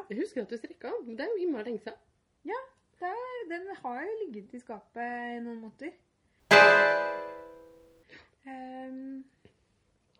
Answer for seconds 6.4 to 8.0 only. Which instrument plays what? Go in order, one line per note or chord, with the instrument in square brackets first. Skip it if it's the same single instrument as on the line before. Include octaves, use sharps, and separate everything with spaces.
[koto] E4 G#4 B4 C5 D5 A5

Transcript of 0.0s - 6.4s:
jeg husker at du strikka den. Det er jo innmari lenge siden. Ja, er, den har jo ligget i skapet i noen måneder.